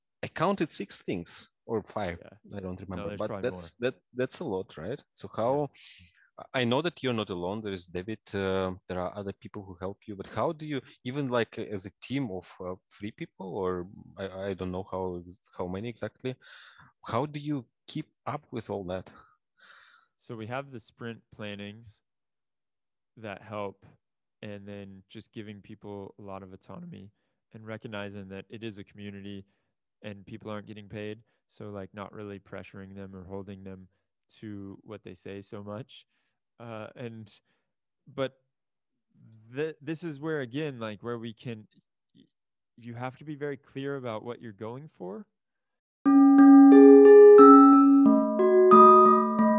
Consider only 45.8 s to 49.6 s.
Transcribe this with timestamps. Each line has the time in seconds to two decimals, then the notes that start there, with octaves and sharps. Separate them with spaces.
46.06 C#4
46.38 C#4
46.72 G#4
47.05 G#4
47.38 C#4 E6
47.73 C#4
48.06 A3
48.39 F#4
48.71 A3 D#6
49.05 A3
49.39 A3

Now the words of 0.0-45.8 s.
I counted six things or five. yeah. I don't remember. there's but that's that that's a lot, right? So how? I know that you're not alone. There is David. Uh, there are other people who help you. But how do you even like uh, as a team of uh, three people or I, I don't know how how many exactly? How do you keep up with all that? So we have the sprint plannings that help, and then just giving people a lot of autonomy and recognizing that it is a community and people aren't getting paid. So, like, not really pressuring them or holding them to what they say so much. Uh, and, but th- this is where, again, like, where we can, you have to be very clear about what you're going for